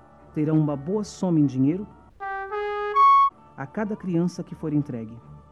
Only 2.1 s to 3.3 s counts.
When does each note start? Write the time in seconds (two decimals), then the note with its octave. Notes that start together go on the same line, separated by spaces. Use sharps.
2.21 G4
2.52 G#4
2.94 C#6